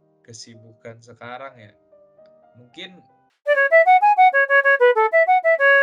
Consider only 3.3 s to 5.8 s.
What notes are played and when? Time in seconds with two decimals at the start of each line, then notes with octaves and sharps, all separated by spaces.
3.46 D5
3.55 C#5
3.71 E5
3.86 F#5
4.01 G#5
4.17 F#5
4.33 C#5
4.48 C#5
4.64 C#5
4.79 B4
4.95 A4
5.12 E5
5.27 F#5
5.43 E5
5.58 C#5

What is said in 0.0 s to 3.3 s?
kesibukan sekarang ya. Mungkin